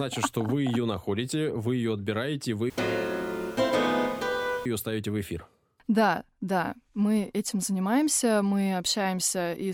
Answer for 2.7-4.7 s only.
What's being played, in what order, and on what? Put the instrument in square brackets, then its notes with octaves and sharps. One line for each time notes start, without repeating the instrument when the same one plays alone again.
[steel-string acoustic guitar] F2 A2 F#3 F4
C4 E4 C5 F5
D3 D#3 F3 G#3 A3 B3
G4 B4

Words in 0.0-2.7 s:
значит, что вы ее находите, вы ее отбираете, вы